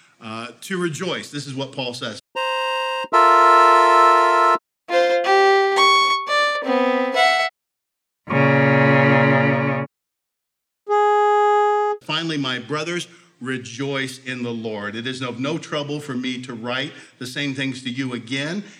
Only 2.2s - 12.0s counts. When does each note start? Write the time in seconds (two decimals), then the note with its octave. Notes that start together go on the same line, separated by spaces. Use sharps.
2.36 C5 A#5
3.13 F4 A4 A#4 E5
4.89 F4 C5
5.24 G4
5.76 C#6
6.28 D5
6.64 B3 C4
7.16 E5 F#5
8.29 A#2 C#3
10.89 G#4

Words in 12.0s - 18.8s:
Finally, my brothers, rejoice in the Lord. It is of no trouble for me to write the same things to you again,